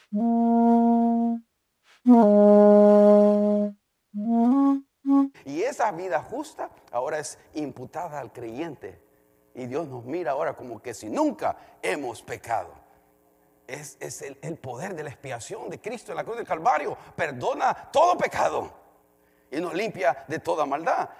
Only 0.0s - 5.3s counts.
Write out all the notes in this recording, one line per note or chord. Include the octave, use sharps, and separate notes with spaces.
G#3
A#3
B3
A#3
G#3
G#3
A#3
B3
C#4
C#4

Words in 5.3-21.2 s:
Y esa vida justa ahora es imputada al creyente. Y Dios nos mira ahora como que si nunca hemos pecado. Es, el, el poder de la expiación de Cristo en la cruz del Calvario. Perdona todo pecado y nos limpia de toda maldad.